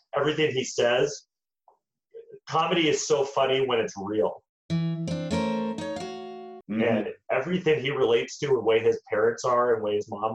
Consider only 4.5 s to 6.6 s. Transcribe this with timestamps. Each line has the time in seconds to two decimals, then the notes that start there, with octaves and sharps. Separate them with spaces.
4.70 E3
5.07 C4 D4
5.31 A3 C#4 A#4 C5
5.78 D#4 C#5
5.96 F#4 F5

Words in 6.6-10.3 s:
Mm-hmm. And everything he relates to, the way his parents are and the way his mom